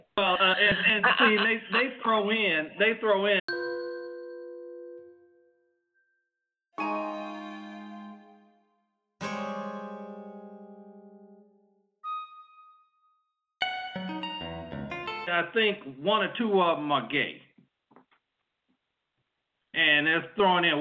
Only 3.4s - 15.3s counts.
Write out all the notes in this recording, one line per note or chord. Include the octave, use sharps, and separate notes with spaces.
F4 B4 G6
G#3 D#4 F4 G5 G#5 A#5 C#6 D#7
G3 G#3 C5 C#5
D#6
F#5
F#3
D#4
A#5
E2
C#2
F4
A4